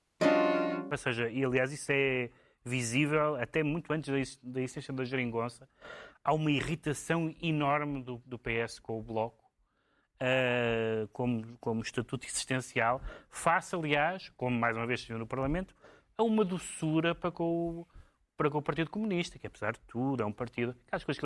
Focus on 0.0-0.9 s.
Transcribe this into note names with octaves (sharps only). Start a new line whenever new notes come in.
F3 G3 C#4 D4 F4 F#4 D#5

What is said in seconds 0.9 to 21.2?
Ou seja, e aliás isso é visível até muito antes da existência da geringonça. Há uma irritação enorme do, do PS com o Bloco. Uh, como, como estatuto existencial, face, aliás, como mais uma vez se viu no Parlamento, a uma doçura para com, o, para com o Partido Comunista, que apesar de tudo é um partido, aquelas coisas que